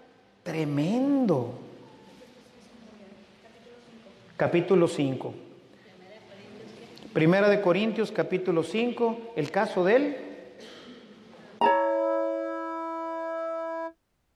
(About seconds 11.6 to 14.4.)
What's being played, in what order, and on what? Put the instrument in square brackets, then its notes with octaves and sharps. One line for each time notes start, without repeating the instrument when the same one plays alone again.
[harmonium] E4 [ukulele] C#5 A5 A#5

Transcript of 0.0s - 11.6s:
tremendo. Capítulo 5. Primera de Corintios, capítulo 5, el caso de él.